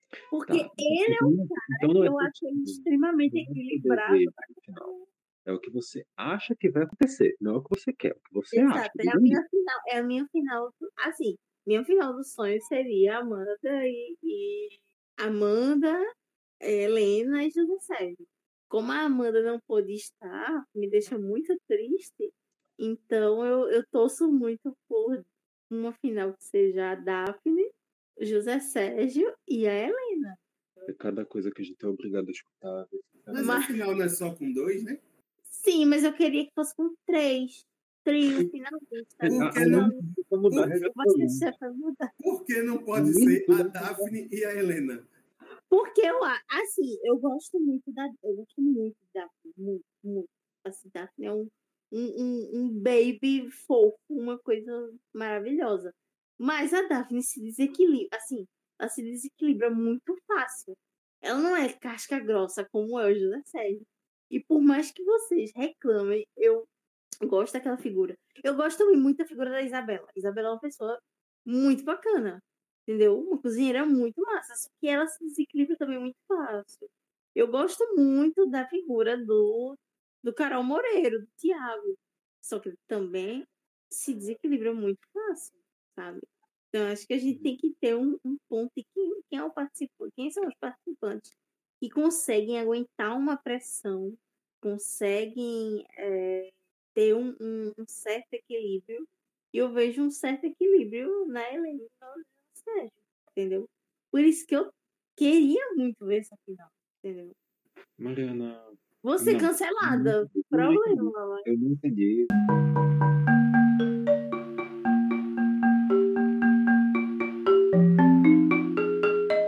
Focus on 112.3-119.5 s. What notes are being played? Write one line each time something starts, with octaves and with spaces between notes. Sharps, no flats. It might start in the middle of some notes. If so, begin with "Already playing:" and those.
Already playing: G#3
D3
D3
D3
A#3
A#3
A#4
D5
F4
F4
A#3
F4
A#3
A#3
G4
A#3
A#3
A#3
F4
F4
G4
F3
C4
D#4
F4
G#4
G#4
D#5